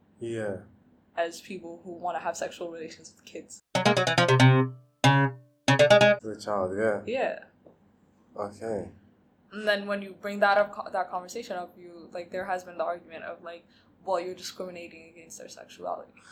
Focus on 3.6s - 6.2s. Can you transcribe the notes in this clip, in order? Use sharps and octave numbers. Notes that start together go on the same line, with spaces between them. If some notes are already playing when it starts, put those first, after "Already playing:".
F#3
G#3 A#3
F#3
E3
F3
C3
C3
C#3
C#3
D3
G#3
G#3